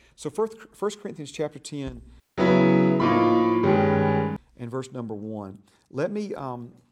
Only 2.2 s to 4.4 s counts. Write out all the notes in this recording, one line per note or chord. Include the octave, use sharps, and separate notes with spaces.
C#3 F#3 B3 E4
A2 F3 A#3 D#4 B5
G2 D#3 G#3 C#4